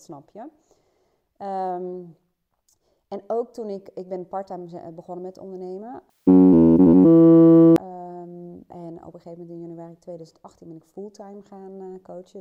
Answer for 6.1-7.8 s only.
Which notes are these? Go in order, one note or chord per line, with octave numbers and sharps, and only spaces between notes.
F#2
E2
F#2
E2
F#2
E3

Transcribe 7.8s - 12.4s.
Um, en op een gegeven moment in januari 2018 ben ik fulltime gaan uh, coachen,